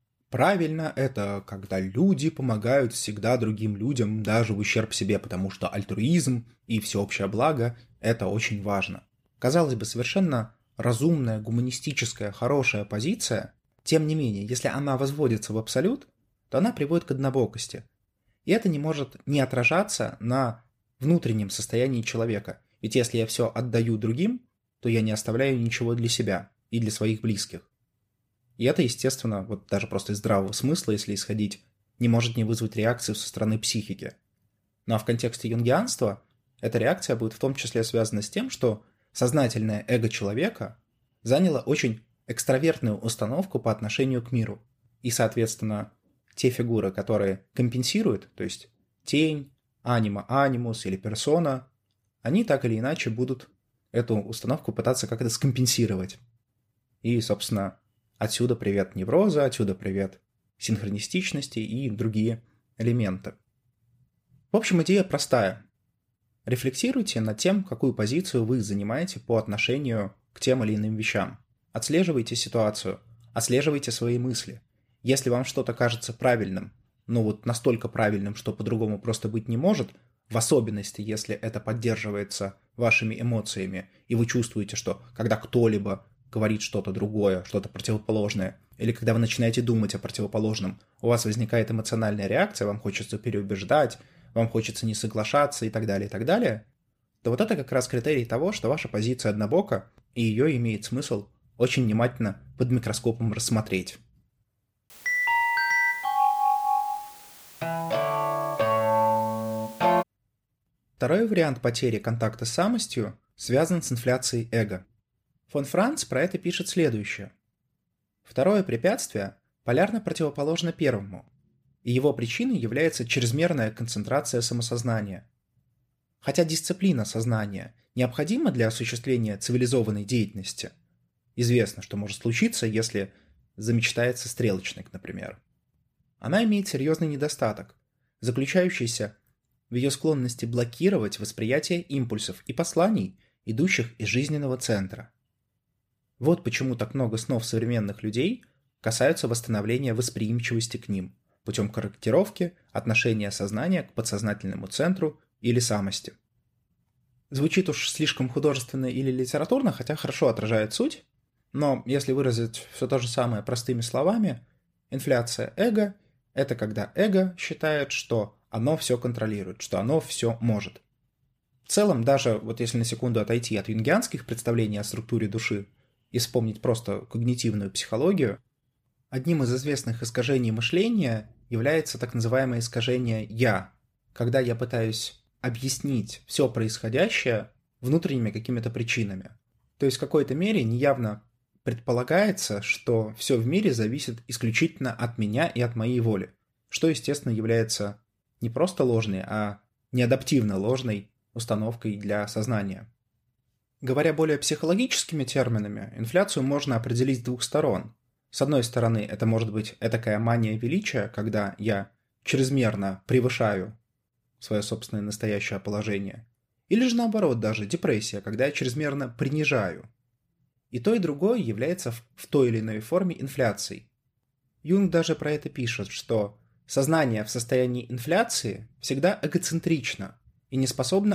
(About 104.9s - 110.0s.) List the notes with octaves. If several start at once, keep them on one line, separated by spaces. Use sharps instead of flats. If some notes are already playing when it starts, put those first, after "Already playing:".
B6
A#5
G6
B6
G5 G#5 C#6
E3
D3 E4 C#5
A2 C#5
F3 A3 F4 C#5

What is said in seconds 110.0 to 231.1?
Второй вариант потери контакта с самостью связан с инфляцией эго. Фон Франц про это пишет следующее. Второе препятствие полярно противоположно первому, и его причиной является чрезмерная концентрация самосознания. Хотя дисциплина сознания необходима для осуществления цивилизованной деятельности, известно, что может случиться, если замечтается стрелочник, например– она имеет серьезный недостаток, заключающийся в ее склонности блокировать восприятие импульсов и посланий, идущих из жизненного центра. Вот почему так много снов современных людей касаются восстановления восприимчивости к ним путем корректировки отношения сознания к подсознательному центру или самости. Звучит уж слишком художественно или литературно, хотя хорошо отражает суть, но если выразить все то же самое простыми словами, инфляция эго– это когда эго считает, что оно все контролирует, что оно все может. В целом, даже вот если на секунду отойти от юнгианских представлений о структуре души и вспомнить просто когнитивную психологию, одним из известных искажений мышления является так называемое искажение «я», когда я пытаюсь объяснить все происходящее внутренними какими-то причинами. То есть в какой-то мере неявно Предполагается, что все в мире зависит исключительно от меня и от моей воли, что, естественно, является не просто ложной, а неадаптивно ложной установкой для сознания. Говоря более психологическими терминами, инфляцию можно определить с двух сторон. С одной стороны, это может быть этакая мания величия, когда я чрезмерно превышаю свое собственное настоящее положение. Или же наоборот, даже депрессия, когда я чрезмерно принижаю. И то, и другое является в той или иной форме инфляцией. Юнг даже про это пишет, что сознание в состоянии инфляции всегда эгоцентрично и не способно